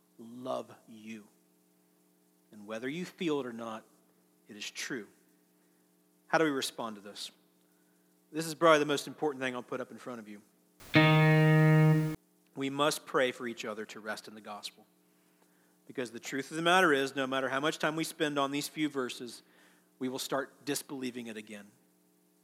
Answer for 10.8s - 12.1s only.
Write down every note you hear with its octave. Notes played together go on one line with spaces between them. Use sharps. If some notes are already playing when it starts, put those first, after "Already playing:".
D#3 D#4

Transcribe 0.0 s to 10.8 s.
love you. And whether you feel it or not, it is true. How do we respond to this? This is probably the most important thing I'll put up in front of you